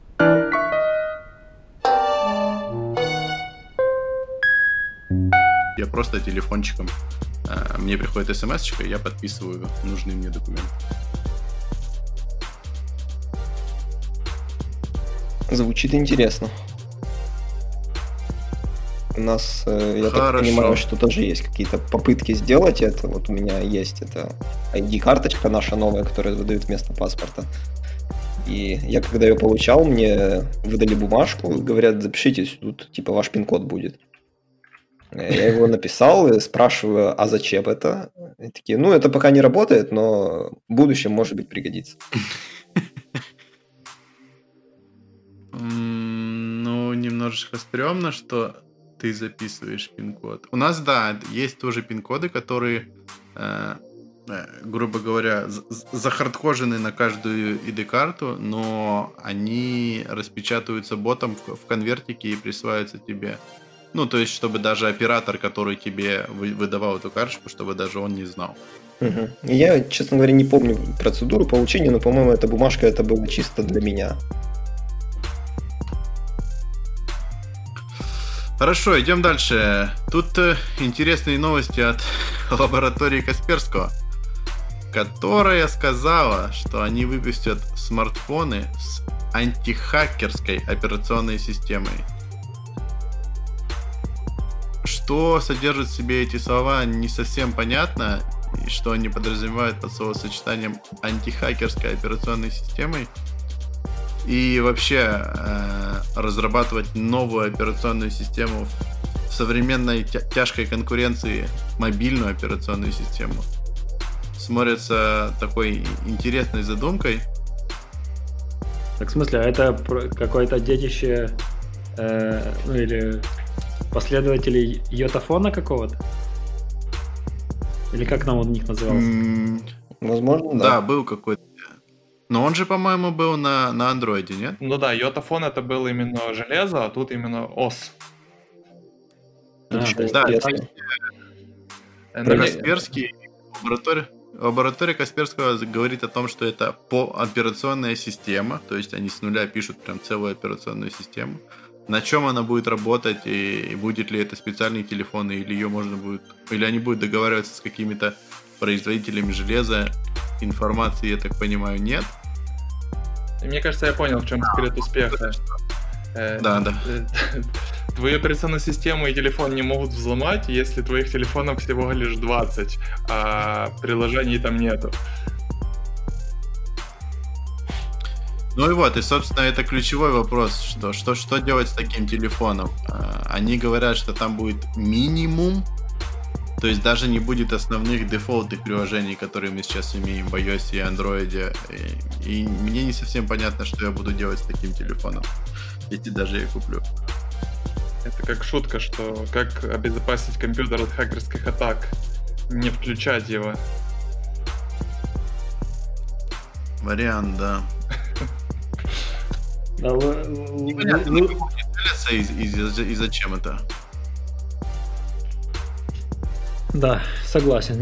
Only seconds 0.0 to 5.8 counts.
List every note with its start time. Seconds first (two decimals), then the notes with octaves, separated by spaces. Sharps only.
0.19 E3 D4 D5 F6 F#6
0.35 A#4
0.52 E5 C#6 B6
0.72 D#5
1.85 G3 B3 C4 A#4 D5 A5
2.20 G#3
2.65 A#2
2.97 D#3 B3 F#5
3.79 C5
4.43 G#6
5.10 F#2
5.33 F#5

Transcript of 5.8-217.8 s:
я просто телефончиком, а, мне приходит смс и я подписываю нужный мне документ. Звучит интересно. У нас, э, я так Хорошо. понимаю, что тоже есть какие-то попытки сделать это. Вот у меня есть это ID-карточка наша новая, которая выдают вместо паспорта. И я когда ее получал, мне выдали бумажку, говорят, запишите, тут типа ваш пин-код будет. Э, Я его написал, и спрашиваю, а зачем это? И такие, ну, это пока не работает, но в будущем, может быть, пригодится. Ну, немножечко стрёмно, что ты записываешь пин-код. У нас, да, есть тоже пин-коды, которые, э, э, грубо говоря, захардкожены на каждую ID-карту, но они распечатываются ботом в, конвертике и присваиваются тебе. Ну, то есть, чтобы даже оператор, который тебе вы- выдавал эту карточку, чтобы даже он не знал. Мгм. Я, честно говоря, не помню процедуру получения, но, по-моему, эта бумажка это было чисто для меня. Хорошо, идем дальше. Тут э, интересные новости от лаборатории Касперского, которая сказала, что они выпустят смартфоны с антихакерской операционной системой. Что содержат в себе эти слова, не совсем понятно, и что они подразумевают под словосочетанием антихакерской операционной системой. И вообще э, разрабатывать новую операционную систему в современной тя- тяжкой конкуренции, мобильную операционную систему, смотрится такой интересной задумкой. Так, в смысле, а это какое-то детище, э, ну или последователей йотафона какого-то? Или как нам он у них назывался? Возможно, Да, да. был какой-то. Но он же, по-моему, был на, на андроиде, нет? Ну да, йотафон это был именно железо, а тут именно ос. А, да, интересно. Э, ну, Касперский лаборатория, лаборатория Касперского говорит о том, что это по операционная система, то есть они с нуля пишут прям целую операционную систему. На чем она будет работать и будет ли это специальные телефоны или ее можно будет, или они будут договариваться с какими-то производителями железа, информации, я так понимаю, нет. Мне кажется, я понял, в чем секрет успеха. Э, да, да. Твою операционную систему и телефон не могут взломать, если твоих телефонов всего лишь 20, а приложений там нету. Ну и вот, и собственно это ключевой вопрос, что, что, что делать с таким телефоном. А, они говорят, что там будет минимум, то есть даже не будет основных дефолтных приложений, которые мы сейчас имеем в iOS и Android. И, и мне не совсем понятно, что я буду делать с таким телефоном если даже я куплю. Это как шутка, что как обезопасить компьютер от хакерских атак, не включать его. Вариант, да. Да, вы, Непонятно, вы... и, и, и, и зачем это? Да, согласен,